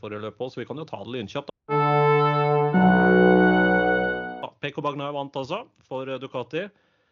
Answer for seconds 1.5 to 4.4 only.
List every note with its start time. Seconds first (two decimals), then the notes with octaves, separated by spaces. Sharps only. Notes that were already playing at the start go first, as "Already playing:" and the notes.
1.70 D3 A4
2.74 B1 F#3 F#5